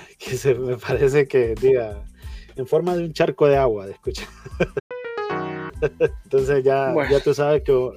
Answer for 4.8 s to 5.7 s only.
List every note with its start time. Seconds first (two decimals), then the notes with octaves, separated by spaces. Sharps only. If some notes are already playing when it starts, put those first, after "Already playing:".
4.91 B4
5.04 A#4
5.17 G#4
5.30 F#2 D#3 F#4